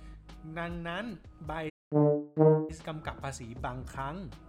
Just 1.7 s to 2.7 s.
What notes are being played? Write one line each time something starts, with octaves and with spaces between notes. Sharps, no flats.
D3
D#3